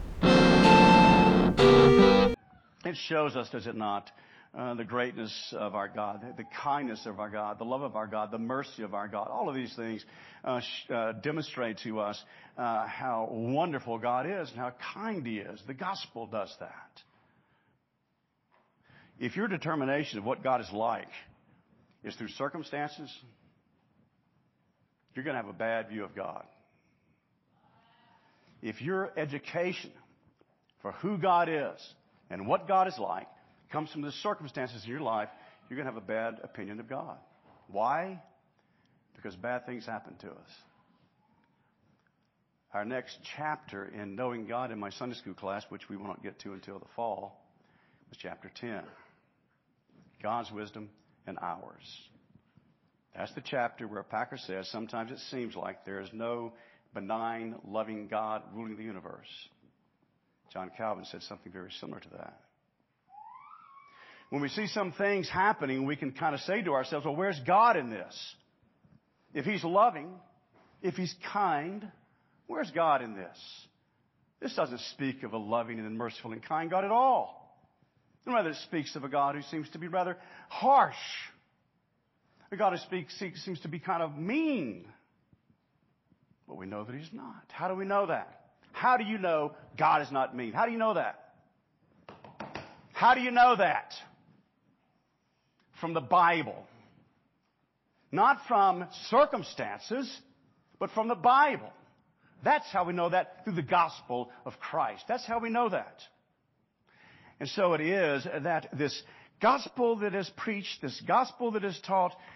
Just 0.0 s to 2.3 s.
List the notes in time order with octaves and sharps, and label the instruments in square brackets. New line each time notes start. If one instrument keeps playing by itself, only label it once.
[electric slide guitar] E2 F#3 C4 [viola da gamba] D3 A#3 C5
[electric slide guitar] F#2 F3 A3 [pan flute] A5
[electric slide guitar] C#3 A#3 B4 [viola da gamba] B3 A#4 [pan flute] G4
[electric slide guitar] G3 B4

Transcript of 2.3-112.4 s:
it shows us, does it not, the greatness of our God, the kindness of our God, the love of our God, the mercy of our God. All of these things uh, uh, demonstrate to us uh, how wonderful God is and how kind He is. The gospel does that. If your determination of what God is like is through circumstances, you're going to have a bad view of God. If your education for who God is and what God is like comes from the circumstances of your life, you're going to have a bad opinion of God. Why? Because bad things happen to us. Our next chapter in Knowing God in my Sunday school class, which we won't get to until the fall, was chapter 10. God's wisdom and ours. That's the chapter where Packer says sometimes it seems like there is no benign, loving God ruling the universe. John Calvin said something very similar to that. When we see some things happening, we can kind of say to ourselves, well, where's God in this? If He's loving, if He's kind, where's God in this? This doesn't speak of a loving and merciful and kind God at all. And rather it speaks of a God who seems to be rather harsh. A God who speaks, seems to be kind of mean. But we know that He's not. How do we know that? How do you know God is not mean? How do you know that? How do you know that? From the Bible. Not from circumstances, but from the Bible. That's how we know that through the gospel of Christ. That's how we know that. And so it is that this gospel that is preached, this gospel that is taught,